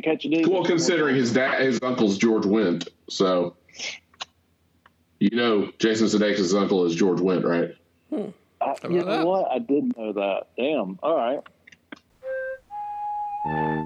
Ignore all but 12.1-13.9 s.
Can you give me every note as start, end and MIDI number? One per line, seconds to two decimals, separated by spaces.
12.23 12.52 72
12.71 13.74 80
13.45 13.79 39
13.45 13.79 81